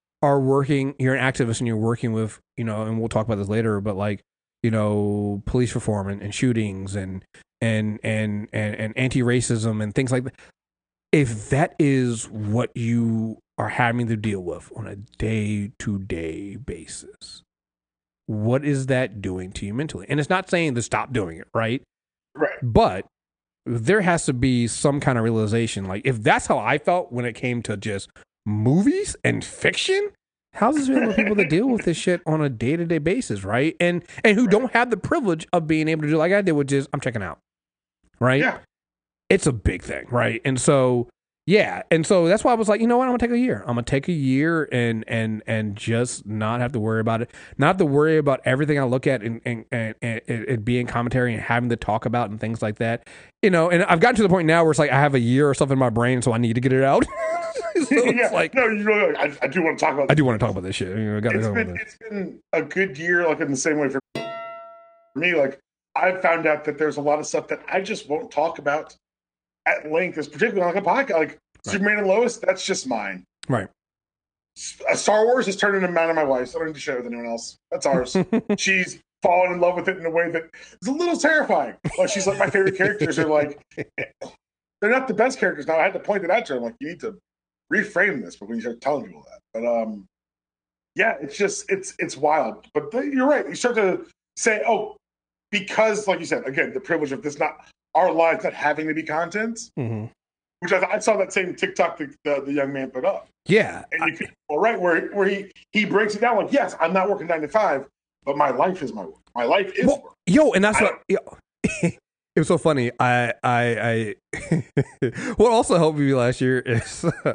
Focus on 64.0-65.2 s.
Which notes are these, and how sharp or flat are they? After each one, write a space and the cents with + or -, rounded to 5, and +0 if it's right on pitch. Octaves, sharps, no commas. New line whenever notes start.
E5 +40 A#5 +0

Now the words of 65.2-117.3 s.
me. Like I've found out that there's a lot of stuff that I just won't talk about at length, as particularly on like a podcast, like Right. Superman and Lois. That's just mine. Right. Uh, Star Wars has turned into Man of My Wife's. I don't need to share it with anyone else. That's ours. she's fallen in love with it in a way that is a little terrifying. Like she's like my favorite characters are like they're not the best characters. Now I had to point it out to her. I'm like, you need to reframe this, but when you start telling people that. But um yeah, it's just it's it's wild. But th- you're right. You start to say, oh, because like you said, again, the privilege of this not our lives not having to be content, hmm which I, I saw that same TikTok the, the, the young man put up. Yeah, And you can, well, where where he he breaks it down like, yes, I'm not working nine to five, but my life is my work. My life is Well, work. Yo, and that's I what. Yo, it was so funny. I, I, I. what also helped me last year is